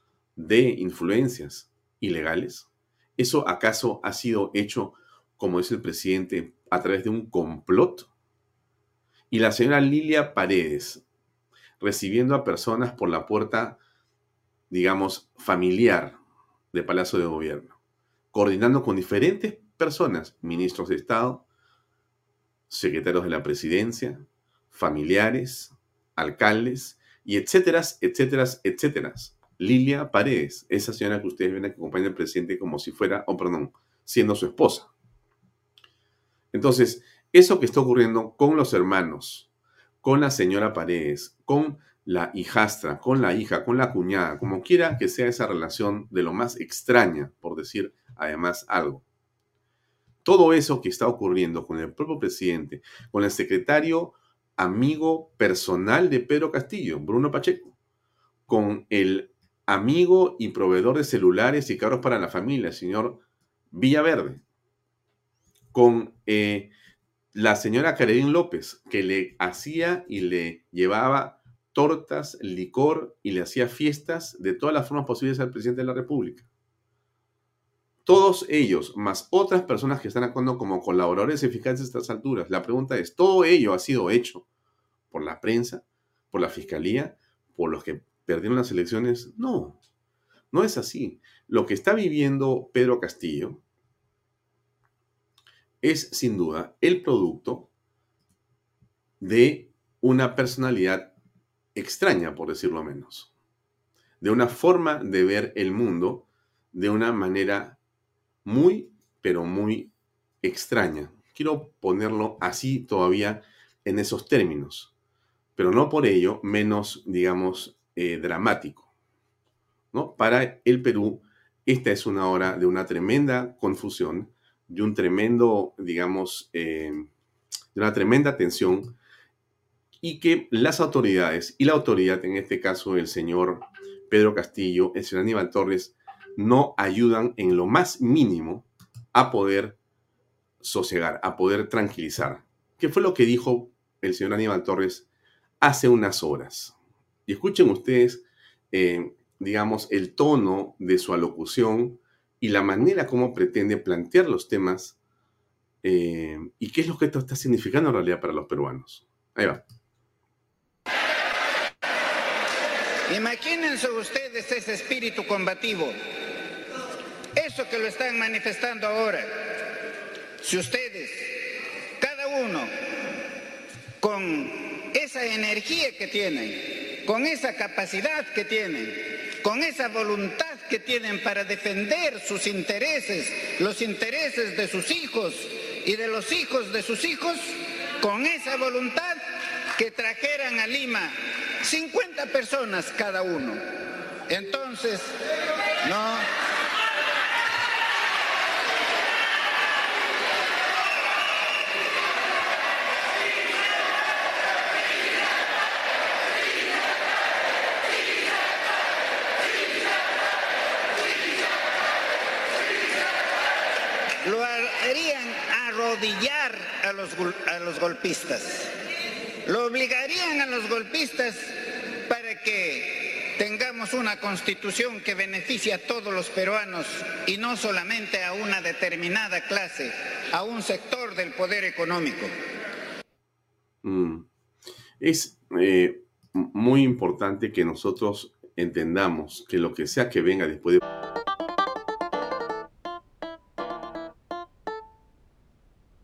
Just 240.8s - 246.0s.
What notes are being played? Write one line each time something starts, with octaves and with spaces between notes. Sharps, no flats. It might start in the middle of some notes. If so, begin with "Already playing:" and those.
Already playing: E3 G3 D4
A4
A#4
G4
E4
F4
G4
C5
A4
A4
F4
E3 A#3 D4 A4
A#4
C5
A#4
A4
F4
E4
E3 A#3 D4 F4
F4
F4
E4
F4
A4